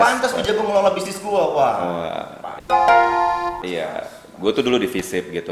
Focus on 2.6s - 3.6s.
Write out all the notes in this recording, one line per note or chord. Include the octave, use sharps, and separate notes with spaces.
F4 C5 F#5 G#5 D#6
A#4 F5
A5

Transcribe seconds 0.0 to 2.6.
pantas gue jago ngelola bisnis gua wah Wah, Pantas.